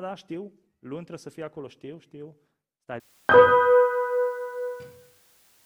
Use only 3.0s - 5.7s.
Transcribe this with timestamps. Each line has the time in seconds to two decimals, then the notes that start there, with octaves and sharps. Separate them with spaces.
3.29 B4 D#6 G6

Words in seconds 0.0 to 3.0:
da, știu. Luni trebuie să fie acolo, știu, știu. Stai